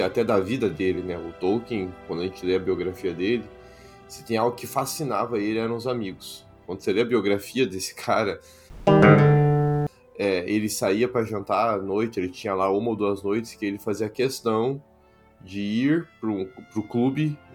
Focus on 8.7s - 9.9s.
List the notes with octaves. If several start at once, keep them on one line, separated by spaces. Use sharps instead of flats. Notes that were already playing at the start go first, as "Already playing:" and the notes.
D#3 G3
G#2 D3
D3